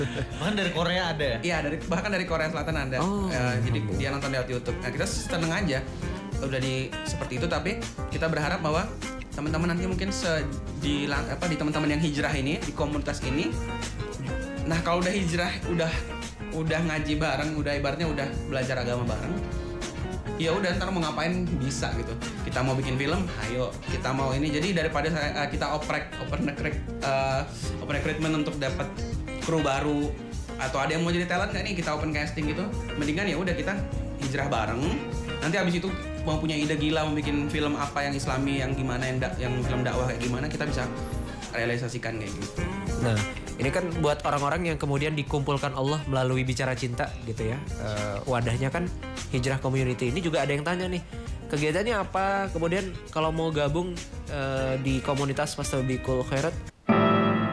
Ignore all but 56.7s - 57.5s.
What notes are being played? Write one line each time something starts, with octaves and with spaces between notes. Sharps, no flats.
G#1 A2 F3 G3 E5 D7